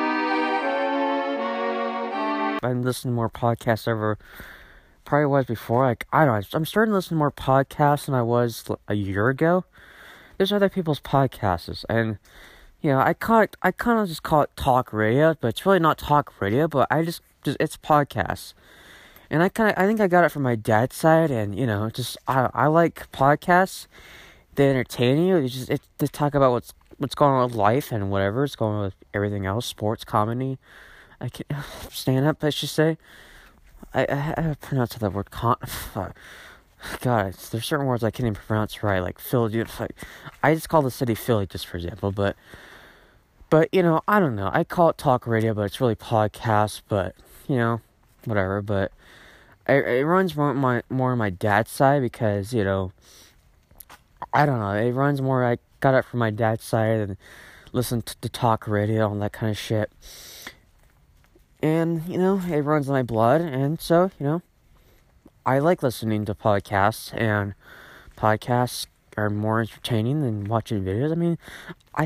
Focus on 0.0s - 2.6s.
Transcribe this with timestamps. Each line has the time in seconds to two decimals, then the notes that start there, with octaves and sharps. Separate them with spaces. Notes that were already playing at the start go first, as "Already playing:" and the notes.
Already playing: B3 D#4 G4
0.26 G5
0.63 C#4 F4 A4
1.38 A#3 C#4 F#4
2.12 A3 D4 G4 G5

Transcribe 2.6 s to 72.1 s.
I'm listening to more podcasts ever probably was before. Like I don't know, I'm starting to listen to more podcasts than I was a year ago. There's other people's podcasts, and you know, I it, I kind of just call it talk radio, but it's really not talk radio. But I just, just it's podcasts, and I kind of, I think I got it from my dad's side, and you know, just I, I like podcasts. They entertain you. It's just, it's, they talk about what's what's going on with life and whatever. It's going on with everything else, sports, comedy. I can stand up, I should say. I, I, I pronounce that word con. God, there's certain words I can't even pronounce right, like Philly. Like, I just call the city Philly, just for example. But, but you know, I don't know. I call it talk radio, but it's really podcast. But you know, whatever. But it, it runs more my more on my dad's side because you know, I don't know. It runs more. I got it from my dad's side and listen to, talk radio and that kind of shit and you know it runs in my blood and so you know i like listening to podcasts and podcasts are more entertaining than watching videos i mean i